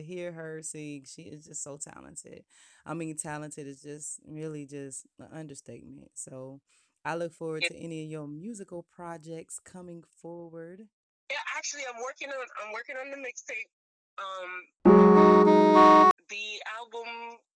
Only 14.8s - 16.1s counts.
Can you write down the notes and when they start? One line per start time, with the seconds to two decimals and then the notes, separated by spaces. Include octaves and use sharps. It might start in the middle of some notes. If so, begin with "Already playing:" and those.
14.85 F#3 G#3 F#4
15.16 D#4
15.46 D#4
15.75 F#4